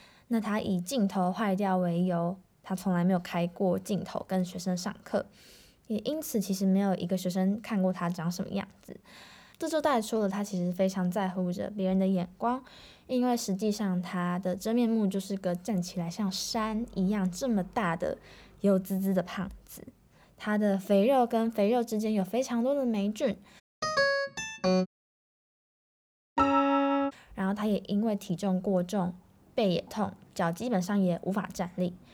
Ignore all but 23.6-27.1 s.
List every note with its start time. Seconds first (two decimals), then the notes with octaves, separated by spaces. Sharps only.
23.83 D#5
23.97 C#5
24.37 A5
24.64 F#3
26.38 C#4 A#5 E6